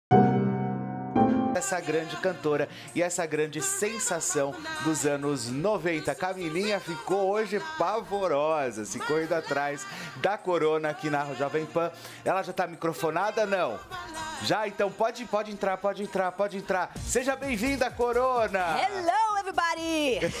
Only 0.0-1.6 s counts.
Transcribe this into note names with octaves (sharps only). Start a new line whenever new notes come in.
C3 G3 A#3 F#5
A#2 A3 C4 G5